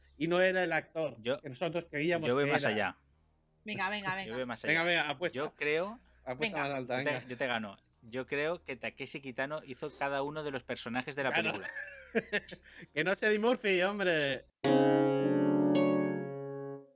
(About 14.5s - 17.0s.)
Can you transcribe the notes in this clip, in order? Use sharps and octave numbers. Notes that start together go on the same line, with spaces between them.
C#3 C4 D#4
F#3 A3 D4
C#5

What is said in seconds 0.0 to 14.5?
Y no era el actor Yo- que nosotros creíamos Yo voy que más era. allá. Venga, venga, Yo voy venga. más allá. Venga, venga, apuesta. Yo creo. apuesta Venga. más alta, Yo te, venga. yo te gano. Yo creo que Takeshi Kitano hizo cada uno de los personajes de la Claro. película. Que no es Eddie Murphy, hombre.